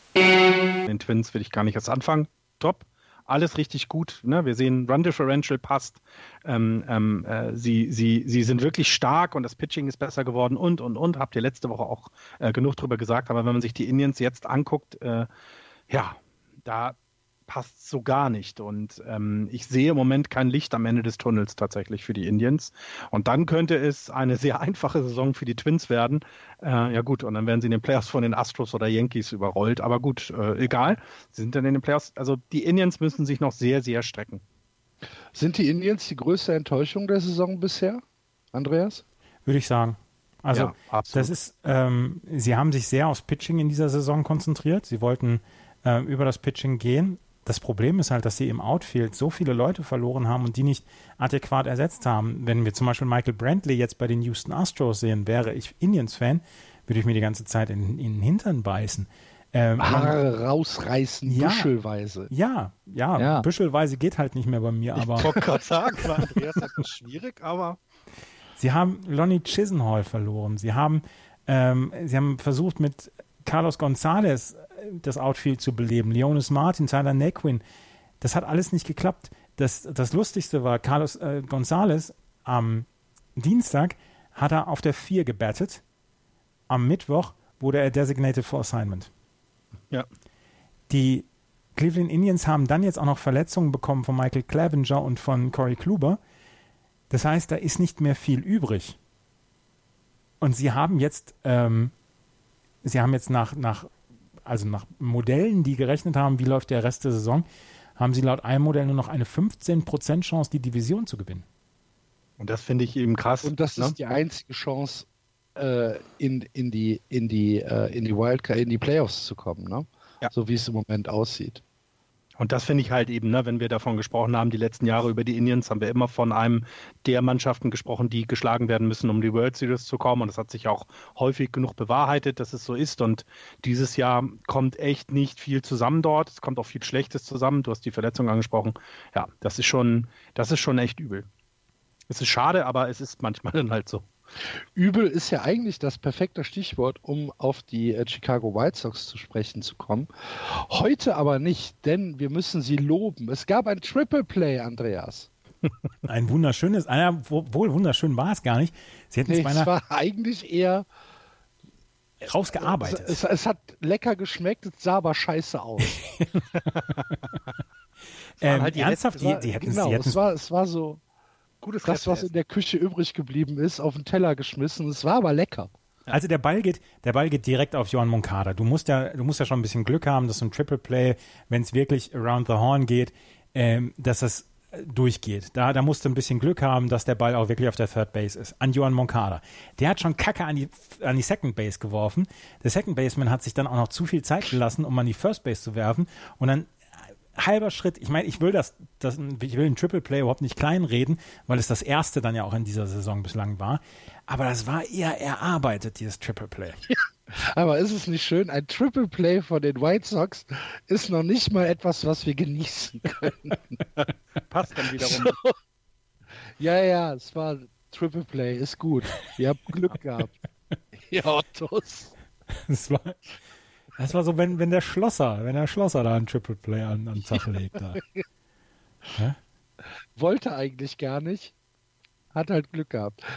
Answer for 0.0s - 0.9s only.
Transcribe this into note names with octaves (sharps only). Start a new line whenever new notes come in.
F#3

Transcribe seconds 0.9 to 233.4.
den Twins, will ich gar nicht erst anfangen. Top. Alles richtig gut. Ne? Wir sehen, Run Differential passt. Ähm, ähm, äh, sie, sie, sie sind wirklich stark und das Pitching ist besser geworden und, und, und. Habt ihr letzte Woche auch äh, genug drüber gesagt. Aber wenn man sich die Indians jetzt anguckt, äh, ja, da passt so gar nicht. Und ähm, ich sehe im Moment kein Licht am Ende des Tunnels tatsächlich für die Indians. Und dann könnte es eine sehr einfache Saison für die Twins werden. Äh, ja gut, und dann werden sie in den Playoffs von den Astros oder Yankees überrollt. Aber gut, äh, egal. Sie sind dann in den Playoffs. Also die Indians müssen sich noch sehr, sehr strecken. Sind die Indians die größte Enttäuschung der Saison bisher, Andreas? Würde ich sagen. Also ja, das ist, ähm, sie haben sich sehr aufs Pitching in dieser Saison konzentriert. Sie wollten äh, über das Pitching gehen das Problem ist halt, dass sie im Outfield so viele Leute verloren haben und die nicht adäquat ersetzt haben. Wenn wir zum Beispiel Michael Brantley jetzt bei den Houston Astros sehen, wäre ich Indians-Fan, würde ich mir die ganze Zeit in, in den Hintern beißen. Ähm, Haare rausreißen, ja, büschelweise. Ja, ja, ja, büschelweise geht halt nicht mehr bei mir, aber. Ich wollte gerade sagen, bei Andreas ist das schwierig, aber. Sie haben Lonnie Chisenhall verloren. Sie haben, ähm, sie haben versucht mit Carlos Gonzalez das Outfield zu beleben. Leonis Martin, Tyler Naquin, das hat alles nicht geklappt. Das, das Lustigste war, Carlos äh, Gonzalez am Dienstag hat er auf der 4 gebattet. Am Mittwoch wurde er designated for assignment. Ja. Die Cleveland Indians haben dann jetzt auch noch Verletzungen bekommen von Michael Clavenger und von Corey Kluber. Das heißt, da ist nicht mehr viel übrig. Und sie haben jetzt, ähm, sie haben jetzt nach, nach, also nach Modellen, die gerechnet haben, wie läuft der Rest der Saison, haben sie laut einem Modell nur noch eine 15% Chance, die Division zu gewinnen. Und das finde ich eben krass. Und das ne? ist die einzige Chance, äh, in, in die, in die, äh, in die Wildcard, in die Playoffs zu kommen, ne? Ja. So wie es im Moment aussieht. Und das finde ich halt eben, ne, wenn wir davon gesprochen haben, die letzten Jahre über die Indians, haben wir immer von einem der Mannschaften gesprochen, die geschlagen werden müssen, um die World Series zu kommen. Und das hat sich auch häufig genug bewahrheitet, dass es so ist. Und dieses Jahr kommt echt nicht viel zusammen dort. Es kommt auch viel Schlechtes zusammen. Du hast die Verletzung angesprochen. Ja, das ist schon, das ist schon echt übel. Es ist schade, aber es ist manchmal dann halt so. Übel ist ja eigentlich das perfekte Stichwort, um auf die äh, Chicago White Sox zu sprechen zu kommen. Heute aber nicht, denn wir müssen sie loben. Es gab ein Triple Play, Andreas. Ein wunderschönes, ja, wohl wunderschön war es gar nicht. Sie hätten Nee, es es beinahe war eigentlich eher, rausgearbeitet. es, es hat lecker geschmeckt, es sah aber scheiße aus. ähm, halt die ernsthaft, Es die, die hätten genau, es war, es war so Gutes das, was in der Küche übrig geblieben ist, auf den Teller geschmissen. Es war aber lecker. Also der Ball geht, der Ball geht direkt auf Johan Moncada. Du musst ja, du musst ja schon ein bisschen Glück haben, dass so ein Triple Play, wenn es wirklich around the horn geht, ähm, dass das äh, durchgeht. Da, da musst du ein bisschen Glück haben, dass der Ball auch wirklich auf der Third Base ist. An Johan Moncada. Der hat schon Kacke an die, an die Second Base geworfen. Der Second Baseman hat sich dann auch noch zu viel Zeit gelassen, um an die First Base zu werfen. Und dann halber Schritt, ich meine, ich will das, das, ich will ein Triple Play überhaupt nicht kleinreden, weil es das erste dann ja auch in dieser Saison bislang war. Aber das war eher erarbeitet, dieses Triple Play. Aber ist es nicht schön? Ein Triple Play von den White Sox ist noch nicht mal etwas, was wir genießen können. Passt dann wiederum. Ja, ja, es war Triple Play, ist gut. Ihr habt Glück gehabt. Ja, Ottos. Das war, das war so, wenn, wenn der Schlosser, wenn der Schlosser da ein Triple Play an, an Tag legt. Da. Wollte eigentlich gar nicht. Hat halt Glück gehabt.